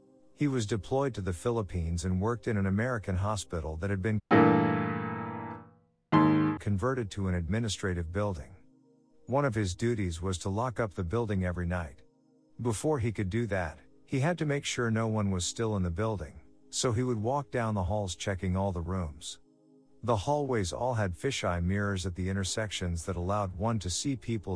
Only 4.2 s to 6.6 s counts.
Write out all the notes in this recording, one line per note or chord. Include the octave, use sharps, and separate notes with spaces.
G2 A#2 E3 A3 A#3
D#2 G#2 C6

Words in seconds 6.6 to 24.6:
converted to an administrative building. One of his duties was to lock up the building every night. Before he could do that, he had to make sure no one was still in the building, so he would walk down the halls checking all the rooms. The hallways all had fisheye mirrors at the intersections that allowed one to see people